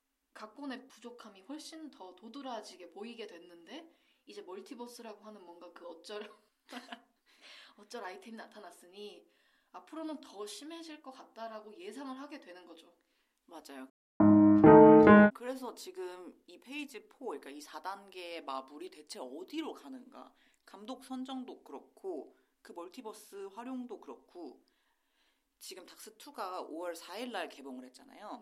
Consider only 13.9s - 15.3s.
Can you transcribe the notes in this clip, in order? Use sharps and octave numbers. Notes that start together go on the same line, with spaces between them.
G#2
D#3 A3 D#4
G#3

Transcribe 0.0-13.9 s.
각본의 부족함이 훨씬 더 도드라지게 보이게 됐는데 이제 multiverse라고 하는 뭔가 그 어쩔 어쩔 아이템이 나타났으니 앞으로는 더 심해질 것 같다라고 예상을 하게 되는 거죠. 맞아요.